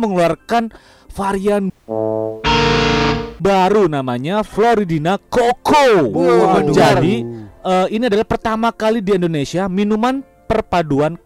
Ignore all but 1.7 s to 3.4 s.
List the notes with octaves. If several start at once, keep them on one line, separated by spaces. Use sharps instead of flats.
A2
A1 D3 A#3 A#4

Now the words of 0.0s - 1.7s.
mengeluarkan varian